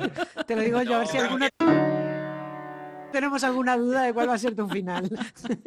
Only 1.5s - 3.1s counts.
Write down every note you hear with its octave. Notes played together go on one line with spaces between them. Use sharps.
E4
D3 F#3 D#4